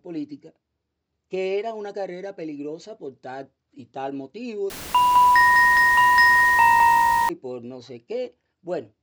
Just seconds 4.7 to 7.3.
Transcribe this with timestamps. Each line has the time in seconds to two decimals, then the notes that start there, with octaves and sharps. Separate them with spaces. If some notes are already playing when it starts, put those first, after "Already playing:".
4.95 B5
5.15 B5
5.36 A#6
5.56 A#6
5.77 A#6
5.97 B5
6.18 A#6
6.38 A#6
6.59 A#5
6.80 A#5